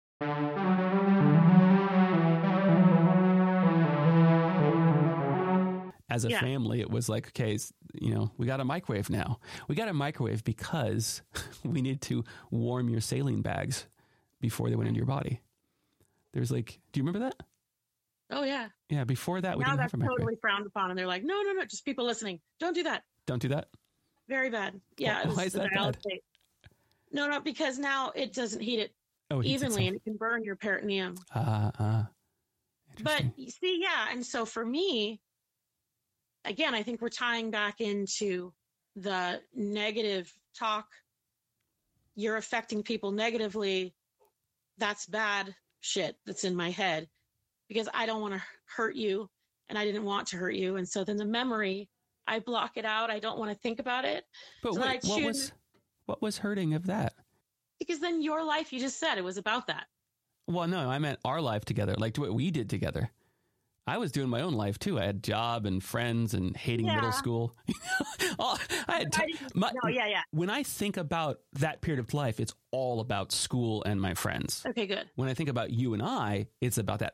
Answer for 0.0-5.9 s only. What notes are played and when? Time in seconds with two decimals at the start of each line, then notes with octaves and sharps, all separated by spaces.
0.21 D3
0.56 G3
0.63 F#3
0.78 F#3
0.92 G3
1.06 G3
1.21 D3
1.35 E3
1.49 F#3
1.70 G3
1.92 F#3
2.13 E3
2.43 G3
2.50 F#3
2.58 G3
2.69 E3
2.77 F#3
2.91 E3
3.06 F#3
3.63 E3
3.85 D3
4.05 E3
4.48 F#3
4.60 D3
4.69 E3
4.91 D3
5.05 E3
5.20 C#3
5.34 F#3